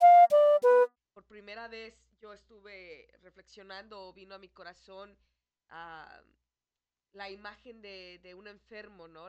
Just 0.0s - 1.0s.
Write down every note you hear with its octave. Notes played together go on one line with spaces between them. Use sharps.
F5
D5
B4